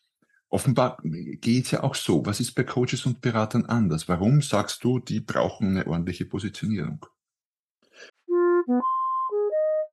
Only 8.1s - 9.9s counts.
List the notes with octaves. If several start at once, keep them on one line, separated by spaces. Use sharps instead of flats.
F4
B3
C6
G#4
D#5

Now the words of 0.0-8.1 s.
offenbar geht es ja auch so. Was ist bei Coaches und Beratern anders? Warum sagst du, die brauchen eine ordentliche Positionierung?